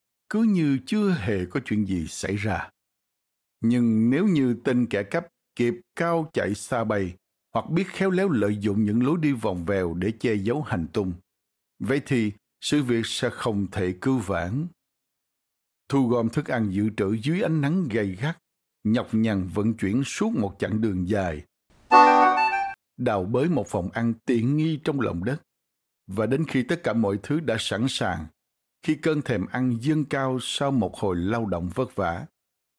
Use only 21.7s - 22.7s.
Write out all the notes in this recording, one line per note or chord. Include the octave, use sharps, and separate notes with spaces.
B3 D4 F#4 A5
G5
F#5
A5
G5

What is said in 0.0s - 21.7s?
cứ như chưa hề có chuyện gì xảy ra nhưng nếu như tên kẻ cắp kịp cao chạy xa bay hoặc biết khéo léo lợi dụng những lối đi vòng vèo để che giấu hành tung vậy thì sự việc sẽ không thể cứu vãn thu gom thức ăn dự trữ dưới ánh nắng gay gắt nhọc nhằn vận chuyển suốt một chặng đường dài